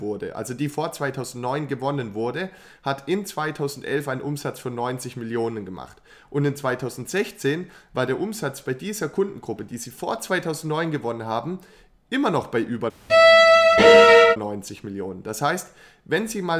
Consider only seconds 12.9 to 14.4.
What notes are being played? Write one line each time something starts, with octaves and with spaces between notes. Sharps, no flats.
E5
A#4 E5